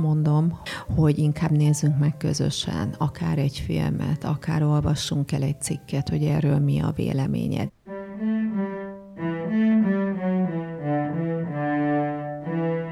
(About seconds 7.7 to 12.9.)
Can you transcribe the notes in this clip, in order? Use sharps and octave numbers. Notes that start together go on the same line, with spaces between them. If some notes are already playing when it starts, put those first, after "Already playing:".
G3
A3
G3
E3
A3
G3
F#3
E3
D3
E3
D3
E3